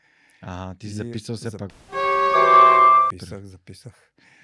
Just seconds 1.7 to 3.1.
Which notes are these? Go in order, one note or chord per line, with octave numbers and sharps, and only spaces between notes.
G4 C#5
E3 F#4 C5 D6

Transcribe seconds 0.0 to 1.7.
А, ти и записал се записах, пак.